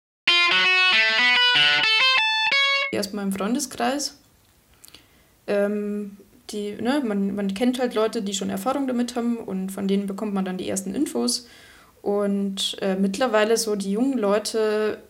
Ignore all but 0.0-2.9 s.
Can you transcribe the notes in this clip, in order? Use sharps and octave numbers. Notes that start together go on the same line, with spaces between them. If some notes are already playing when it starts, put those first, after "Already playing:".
F4
F#3
F#4
A3
B3
B4
D3
A4
C5
A5
C#5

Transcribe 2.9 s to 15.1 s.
erstmal im Freundeskreis. Ähm, die, ne, man, man kennt halt Leute, die schon Erfahrung damit haben und von denen bekommt man dann die ersten Infos. Und äh, mittlerweile so die jungen Leute